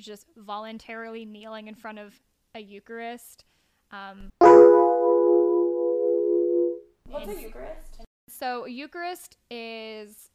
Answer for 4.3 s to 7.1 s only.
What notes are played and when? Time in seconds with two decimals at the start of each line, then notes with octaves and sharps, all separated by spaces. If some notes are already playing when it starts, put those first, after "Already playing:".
4.41 F4 G#4 B4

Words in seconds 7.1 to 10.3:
What's and- a Eucharist? so, Eucharist is